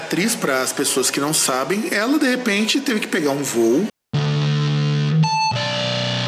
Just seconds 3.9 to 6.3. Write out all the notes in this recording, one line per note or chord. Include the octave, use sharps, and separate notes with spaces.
D2
A5
B1 D5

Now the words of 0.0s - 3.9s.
atriz, para as pessoas que não sabem, ela de repente teve que pegar um voo